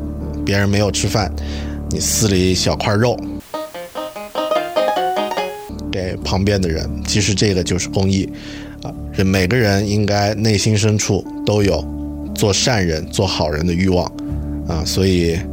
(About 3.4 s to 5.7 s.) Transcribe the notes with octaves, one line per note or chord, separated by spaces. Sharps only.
D#4
F3
C4 D#4
G#3
C4 D#4
D#5
D#3 F4 F5
G#3 C4 D#4 D#5
G#5
F3 F#4 F#5
G#3 D#4
A#5
F#3 G#4 G#5